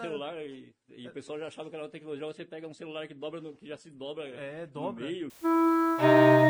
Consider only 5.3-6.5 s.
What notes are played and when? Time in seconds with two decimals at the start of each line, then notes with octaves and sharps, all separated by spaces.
5.43 E4
6.00 C3 D#4